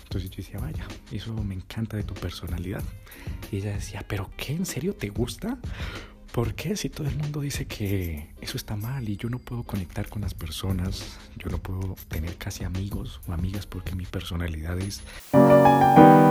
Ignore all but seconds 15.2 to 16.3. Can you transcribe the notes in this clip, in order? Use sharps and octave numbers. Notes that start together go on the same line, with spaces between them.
C#3 F#3 A#3 D5
D5
G#5
G5
D#3 G3 B3 G5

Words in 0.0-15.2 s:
Entonces yo decía, vaya, eso me encanta de tu personalidad. Y ella decía, ¿pero qué? ¿En serio te gusta? ¿Por qué si todo el mundo dice que eso está mal y yo no puedo conectar con las personas, yo no puedo tener casi amigos o amigas porque mi personalidad es